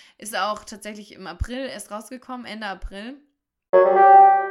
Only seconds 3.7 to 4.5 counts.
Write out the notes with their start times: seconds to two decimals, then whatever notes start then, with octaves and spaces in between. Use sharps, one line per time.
3.73 F#3
3.85 G3
3.96 G4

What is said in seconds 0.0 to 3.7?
Ist auch tatsächlich im April erst rausgekommen, Ende April.